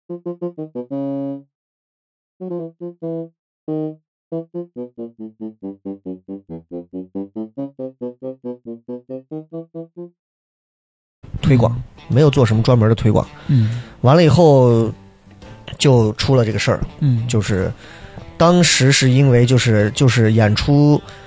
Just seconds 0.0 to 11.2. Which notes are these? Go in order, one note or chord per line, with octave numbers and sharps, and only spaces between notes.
F3
F3
F3
D#3
B2
C#3
F#3
F3
E3
F3
E3
D#3
E3
F3
B2
A#2
A2
A2
G2
G2
F#2
G2
E2
F2
F#2
G2
A2
C#3
C3
B2
C3
B2
A#2
B2
C3
D#3
E3
E3
F3